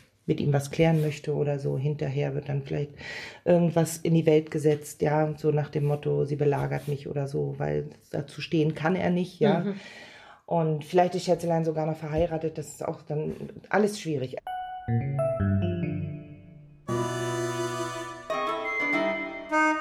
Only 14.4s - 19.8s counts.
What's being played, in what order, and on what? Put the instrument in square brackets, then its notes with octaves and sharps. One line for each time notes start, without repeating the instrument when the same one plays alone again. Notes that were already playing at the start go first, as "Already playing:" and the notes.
[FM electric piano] F#5
A#2
C#3
E5
G2
F3
D3
[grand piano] B2 [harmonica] B3 D5 [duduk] E4 [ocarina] F4
[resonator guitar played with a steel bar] C4 G#4 D#5 [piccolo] C#6
[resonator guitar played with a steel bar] E4 A4
[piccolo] C7
[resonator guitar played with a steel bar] B3 D4
G3 D#4 E4
[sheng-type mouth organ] D#4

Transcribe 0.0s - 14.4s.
mit ihm was klären möchte oder so, hinterher wird dann vielleicht irgendwas in die Welt gesetzt, ja, so nach dem Motto, sie belagert mich oder so, weil dazu stehen kann er nicht, ja. Mhm. Und vielleicht ist Schätzelein sogar noch verheiratet, das ist auch dann alles schwierig.